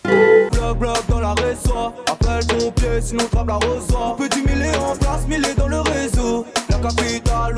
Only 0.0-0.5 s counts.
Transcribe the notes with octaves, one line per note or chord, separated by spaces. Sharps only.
F4 G#4 A4 B4